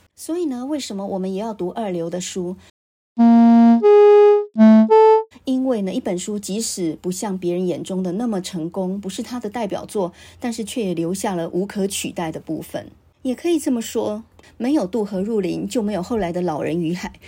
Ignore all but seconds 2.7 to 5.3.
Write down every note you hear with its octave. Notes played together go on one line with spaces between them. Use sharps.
A#3
G#4
A3
A4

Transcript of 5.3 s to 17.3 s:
因为呢，一本书即使不像别人眼中的那么成功，不是他的代表作，但是却也留下了无可取代的部分。也可以这么说。没有渡河入林，就没有后来的老人与海。